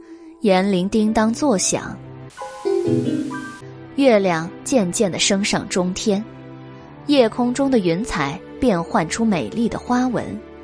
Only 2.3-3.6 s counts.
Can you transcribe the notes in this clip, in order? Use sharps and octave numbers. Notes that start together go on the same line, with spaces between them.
C5 G#5 B5 C6 F#6
F4 G4
A2 C3 B3 D4 E4 G#4
C#3 A#3 C4 D4 D#4
B5 D6 G6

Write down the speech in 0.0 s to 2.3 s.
银铃叮当作响，